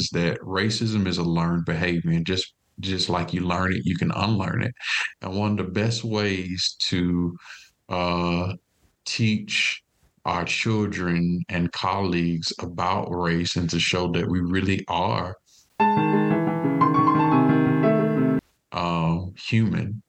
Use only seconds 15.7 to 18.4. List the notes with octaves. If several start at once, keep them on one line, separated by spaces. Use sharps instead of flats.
G#3 A5
D#3
G#3
E3
E3
C#3
D#3 C6
C#6
D#3
C6
D#3 A5
C3 G#5
D#3
D#3
A3 E5
A3
C3